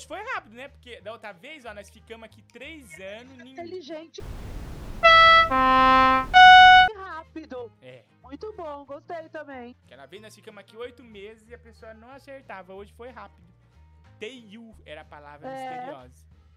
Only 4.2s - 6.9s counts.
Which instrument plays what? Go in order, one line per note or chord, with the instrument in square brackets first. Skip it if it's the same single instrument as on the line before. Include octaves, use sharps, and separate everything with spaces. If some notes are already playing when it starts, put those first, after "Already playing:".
[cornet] E5
C4
F#5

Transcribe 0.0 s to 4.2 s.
foi rápido, né? Porque da outra vez, ó, nós ficamos aqui três anos. Ninguém... Inteligente